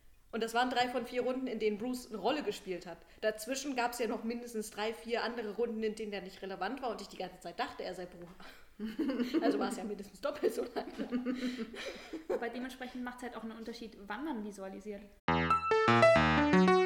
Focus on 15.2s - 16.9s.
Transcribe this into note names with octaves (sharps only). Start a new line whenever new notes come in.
E2
E6
A4
A#2
E5
D#2
D4
F#3
F#4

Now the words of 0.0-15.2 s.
Und das waren drei von vier Runden, in denen Bruce eine Rolle gespielt hat. Dazwischen gab es ja noch mindestens drei, vier andere Runden, in denen der nicht relevant war und ich die ganze Zeit dachte, er sei Bruder. Also war es ja mindestens doppelt so lang. Aber dementsprechend macht es halt auch einen Unterschied, wann man visualisiert.